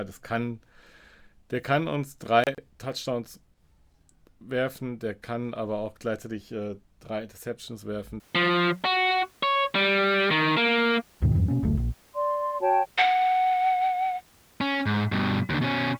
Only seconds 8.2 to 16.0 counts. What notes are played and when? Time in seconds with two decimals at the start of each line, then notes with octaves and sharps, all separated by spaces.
8.35 F3
8.85 F#4
9.43 C#5
9.75 G3
10.31 D#3
10.57 A#3
11.22 D2 G#2 B2 D#3
11.35 E2 G2
11.48 B2 A#3 C#4
11.63 F#1 D2 A3
11.77 A#1
12.15 D5 C6
12.61 F#4 C#5 G5 A5
12.98 F#5
14.61 C#4
14.86 G#2
15.12 G2 B2
15.50 D#2 D3
15.61 B2 C#4